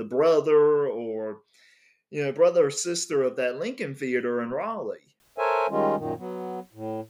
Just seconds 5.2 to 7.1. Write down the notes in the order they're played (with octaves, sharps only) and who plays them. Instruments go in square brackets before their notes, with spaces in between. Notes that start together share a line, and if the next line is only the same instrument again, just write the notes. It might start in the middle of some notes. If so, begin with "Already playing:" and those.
[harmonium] A4 A#4 C5 C#5 E5 G#5
D#3 G3 G#3 C#4 F4
F#2 A#2 D#3
F#3 B3
A2